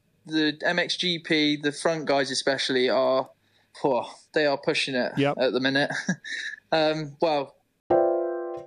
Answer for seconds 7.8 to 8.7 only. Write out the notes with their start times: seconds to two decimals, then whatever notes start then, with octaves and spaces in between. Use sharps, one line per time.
7.90 F4 B4 C5 D5 E5 G5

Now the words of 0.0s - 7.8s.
the MXGP, the front guys especially are oh, they are pushing it yep. at the minute. um, well,